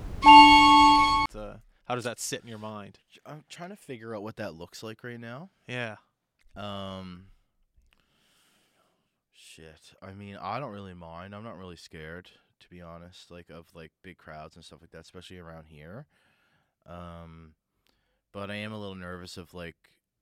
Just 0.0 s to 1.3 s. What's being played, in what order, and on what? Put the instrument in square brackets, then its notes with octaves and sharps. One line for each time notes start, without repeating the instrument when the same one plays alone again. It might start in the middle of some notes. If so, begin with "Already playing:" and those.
[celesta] D4 A5 F7 [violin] C#6